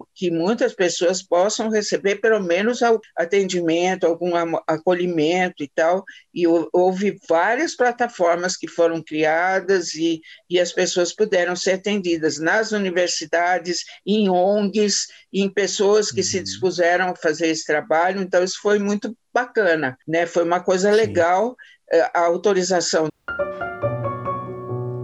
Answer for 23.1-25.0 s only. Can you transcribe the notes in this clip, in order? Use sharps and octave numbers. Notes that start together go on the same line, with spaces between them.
F6
F#3 D5 D6
F#3 F5 F6
B2 D5 D6
B2 C#5 C#6
F#3 C#5 C#6
F#3
B2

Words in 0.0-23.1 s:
que muitas pessoas possam receber pelo menos atendimento, algum acolhimento e tal, e houve várias plataformas que foram criadas e, e as pessoas puderam ser atendidas nas universidades, em ONGs, em pessoas que uhum. se dispuseram a fazer esse trabalho, então isso foi muito bacana, né? Foi uma coisa Sim. legal eh, a autorização